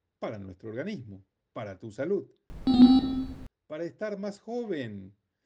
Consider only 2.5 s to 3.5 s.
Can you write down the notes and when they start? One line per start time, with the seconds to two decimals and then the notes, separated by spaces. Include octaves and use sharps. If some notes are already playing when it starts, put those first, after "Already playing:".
2.67 C4
2.74 B3
2.82 C4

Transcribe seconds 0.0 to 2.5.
para nuestro organismo, para tu salud,